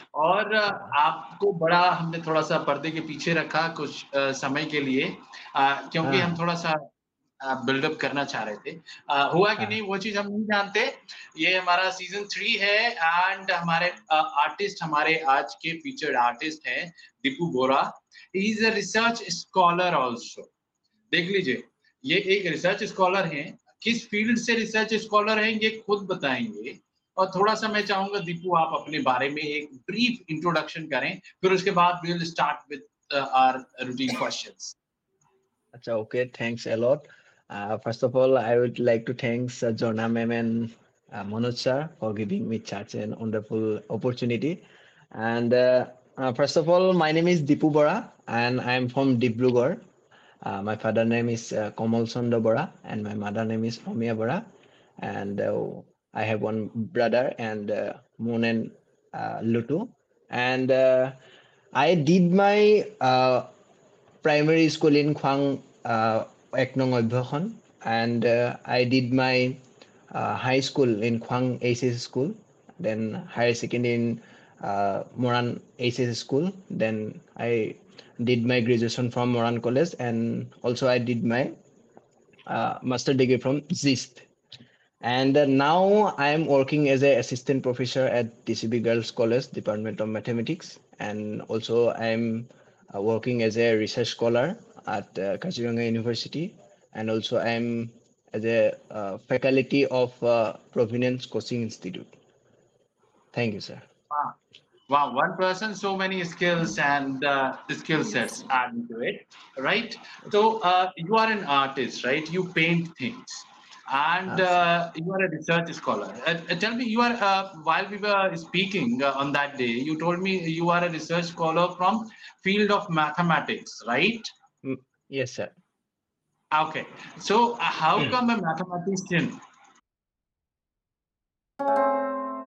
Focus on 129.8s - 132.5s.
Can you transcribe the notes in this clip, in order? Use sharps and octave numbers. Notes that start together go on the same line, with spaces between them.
C#4
A3
C4